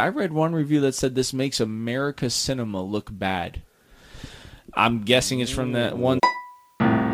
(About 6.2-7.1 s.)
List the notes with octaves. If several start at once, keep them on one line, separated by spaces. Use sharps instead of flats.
B5
C2 F2 A2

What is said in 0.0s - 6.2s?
I read one review that said this makes America cinema look bad. I'm guessing it's from that one